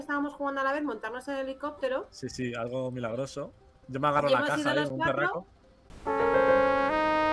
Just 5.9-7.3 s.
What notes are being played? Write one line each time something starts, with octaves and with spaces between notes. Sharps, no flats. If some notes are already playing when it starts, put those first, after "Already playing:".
C#4 A4
A#4
C5
C5
D#4